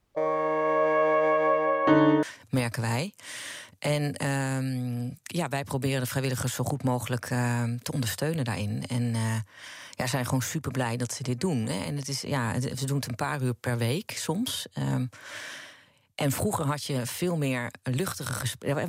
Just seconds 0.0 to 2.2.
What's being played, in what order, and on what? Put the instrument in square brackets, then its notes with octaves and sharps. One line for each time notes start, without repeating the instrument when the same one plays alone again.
[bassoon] D#3 [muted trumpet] C#5
[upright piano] D3 D#4